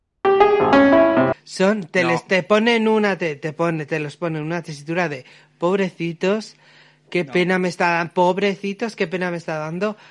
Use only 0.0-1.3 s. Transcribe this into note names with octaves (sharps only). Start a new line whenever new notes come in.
G4
G#4
G#1
C#4
E4
C3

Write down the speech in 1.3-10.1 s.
Son, te No. les, te ponen una, te, te pone, te los ponen una tesitura de pobrecitos, qué pena me está dando, pobrecitos, qué pena me está dando,